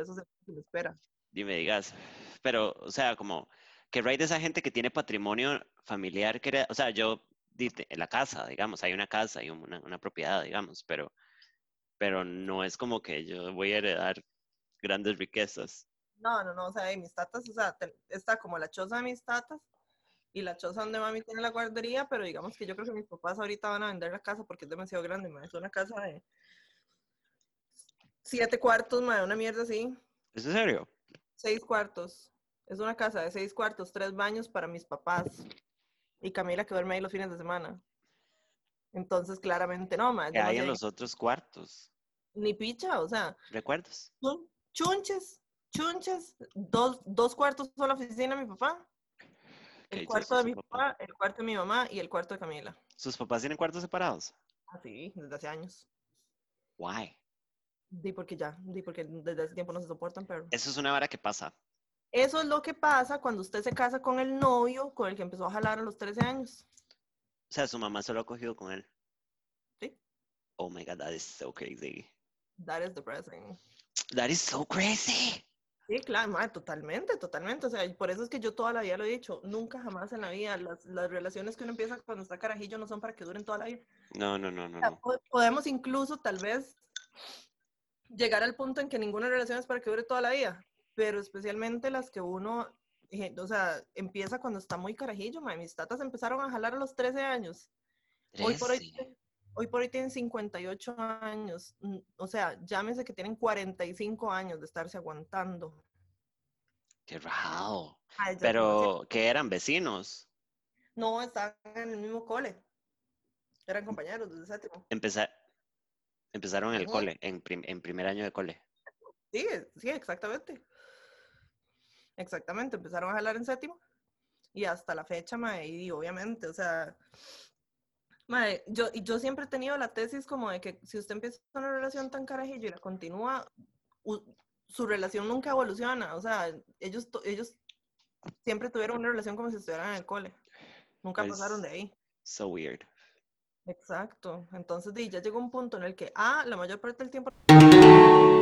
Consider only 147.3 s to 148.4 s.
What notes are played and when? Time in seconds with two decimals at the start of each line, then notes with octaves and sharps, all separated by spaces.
147.49 D#3
147.60 D#3
147.72 F#3
147.82 A3